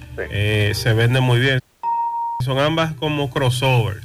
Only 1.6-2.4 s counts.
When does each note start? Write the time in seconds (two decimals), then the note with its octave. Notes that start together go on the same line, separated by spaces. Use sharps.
1.83 A#5